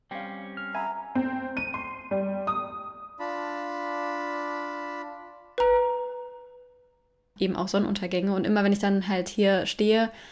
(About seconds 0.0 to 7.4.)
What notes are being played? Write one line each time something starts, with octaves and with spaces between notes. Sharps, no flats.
G3 C4 C#4 F5 G5
F6
E5 F#5 G#5 A#5 B5
C4
D#7
C6
G3
D#6
D4 F4 A5 B5
B4 A#5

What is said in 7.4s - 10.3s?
eben auch Sonnenuntergänge. Und immer wenn ich dann halt hier stehe